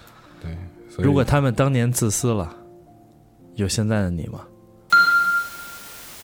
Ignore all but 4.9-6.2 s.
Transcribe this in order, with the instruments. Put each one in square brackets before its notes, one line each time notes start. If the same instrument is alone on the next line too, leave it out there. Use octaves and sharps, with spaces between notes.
[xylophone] F6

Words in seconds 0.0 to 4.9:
对。如果他们当年自私了，有现在的你吗？